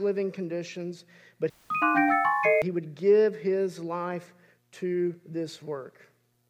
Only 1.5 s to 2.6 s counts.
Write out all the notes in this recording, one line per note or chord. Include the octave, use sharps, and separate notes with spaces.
D#6 D#7
D#4 F5 C6 D6 F#6 D#7
D4 F5 G5 G6 A#6 D7
F5 G5 E6 A6 C#7
G#5 C6 C#6 A6
A4 D#5 C7 C#7 D#7